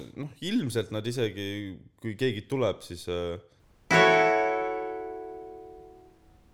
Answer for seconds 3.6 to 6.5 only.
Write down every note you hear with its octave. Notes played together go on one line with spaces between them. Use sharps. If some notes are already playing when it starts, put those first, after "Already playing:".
E4 F#4 A4 C#5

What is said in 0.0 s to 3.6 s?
noh, ilmselt nad isegi, kui keegi tuleb, siis äh,